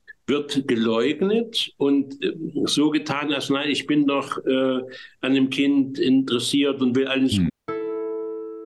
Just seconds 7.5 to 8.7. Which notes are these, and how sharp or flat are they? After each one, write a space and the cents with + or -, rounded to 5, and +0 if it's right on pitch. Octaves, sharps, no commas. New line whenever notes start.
E4 +0 A4 +0